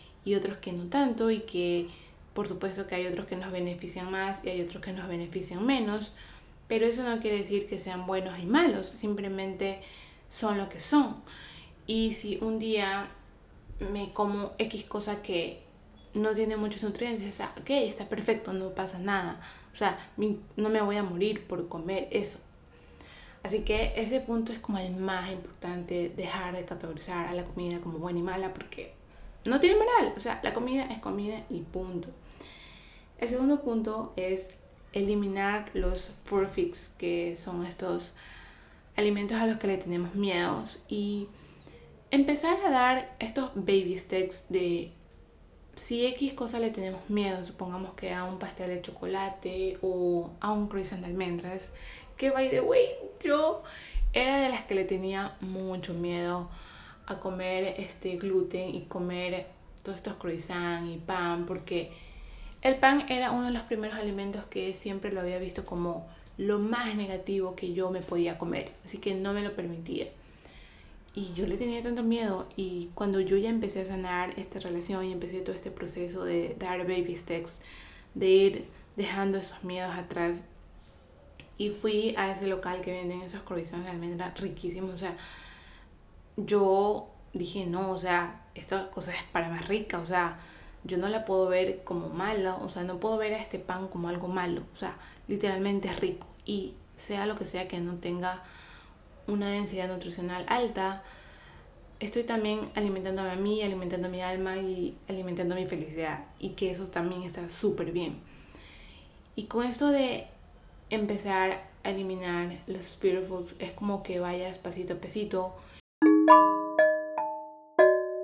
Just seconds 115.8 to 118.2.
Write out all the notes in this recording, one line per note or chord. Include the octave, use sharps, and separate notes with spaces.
D#4 G#4
D#5 B5 D6
D#5
A5
F#4 D5 D#5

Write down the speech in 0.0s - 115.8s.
y otros que no tanto. Y que, por supuesto, que hay otros que nos benefician más y hay otros que nos benefician menos. Pero eso no quiere decir que sean buenos y malos. Simplemente son lo que son. Y si un día me como X cosa que no tiene muchos nutrientes, o sea, ok, está perfecto, no pasa nada. O sea, no me voy a morir por comer eso. Así que ese punto es como el más importante, dejar de categorizar a la comida como buena y mala porque no tiene moral. O sea, la comida es comida y punto. El segundo punto es eliminar los furfix, que son estos alimentos a los que le tenemos miedos y empezar a dar estos baby steps de si X cosa le tenemos miedo, supongamos que a un pastel de chocolate o a un croissant de almendras, que by the way, yo era de las que le tenía mucho miedo a comer este gluten y comer todos estos croissants y pan, porque el pan era uno de los primeros alimentos que siempre lo había visto como lo más negativo que yo me podía comer, así que no me lo permitía. Y yo le tenía tanto miedo y cuando yo ya empecé a sanar esta relación y empecé todo este proceso de dar baby steps, de ir dejando esos miedos atrás y fui a ese local que venden esos croissants de almendra riquísimos, o sea, yo dije, no, o sea, esta cosa es para más rica, o sea, yo no la puedo ver como mala, o sea, no puedo ver a este pan como algo malo, o sea, literalmente es rico y sea lo que sea que no tenga una densidad nutricional alta, estoy también alimentándome a mí, alimentando mi alma y alimentando mi felicidad. Y que eso también está súper bien. Y con esto de empezar a eliminar los fear foods, es como que vayas pasito a pasito